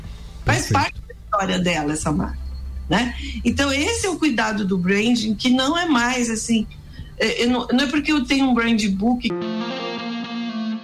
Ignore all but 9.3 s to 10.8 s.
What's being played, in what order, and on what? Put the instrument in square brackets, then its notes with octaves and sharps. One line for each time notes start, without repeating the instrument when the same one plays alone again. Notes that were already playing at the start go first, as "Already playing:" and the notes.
Already playing: [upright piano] F3
[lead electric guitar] A3
A#3
C4
A#3
A#3
A#3
A3